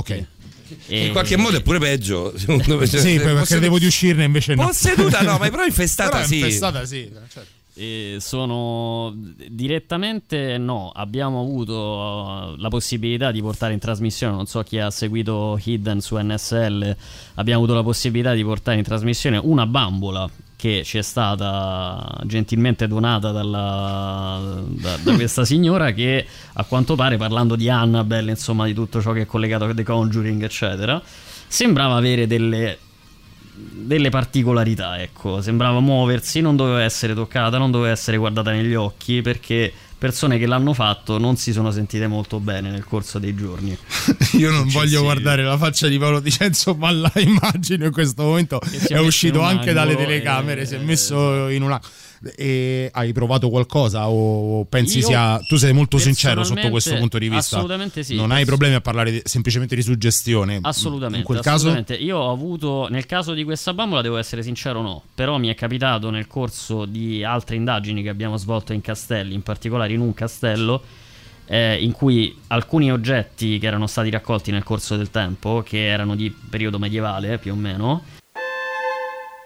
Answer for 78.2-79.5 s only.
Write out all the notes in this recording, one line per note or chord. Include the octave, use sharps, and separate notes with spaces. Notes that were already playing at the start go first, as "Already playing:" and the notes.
C5 A5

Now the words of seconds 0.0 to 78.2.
ok. E- In qualche modo è pure peggio, secondo me. Cioè, Sì, se poi possedu- credevo di uscirne invece no. Posseduta no, ma però infestata Però sì. infestata sì, certo. E sono direttamente no, abbiamo avuto uh, la possibilità di portare in trasmissione, non so chi ha seguito Hidden su NSL, abbiamo avuto la possibilità di portare in trasmissione una bambola che ci è stata gentilmente donata dalla, da, da questa signora che a quanto pare parlando di Annabelle, insomma di tutto ciò che è collegato a The Conjuring eccetera, sembrava avere delle delle particolarità, ecco, sembrava muoversi, non doveva essere toccata, non doveva essere guardata negli occhi perché persone che l'hanno fatto non si sono sentite molto bene nel corso dei giorni. Io non voglio guardare la faccia di Paolo Dicenzo, ma la immagino in questo momento è uscito anche dalle telecamere, e- si è messo in una e hai provato qualcosa o pensi Io sia tu sei molto sincero sotto questo punto di vista assolutamente sì. non hai problemi a parlare di- semplicemente di suggestione Assolutamente. in quel assolutamente. Io ho avuto, nel caso di questa bambola, devo essere sincero, no. Però mi è capitato nel corso di altre indagini che abbiamo svolto in castelli, in particolare in un castello, eh, in cui alcuni oggetti che erano stati raccolti nel corso del tempo, che erano di periodo medievale più o meno,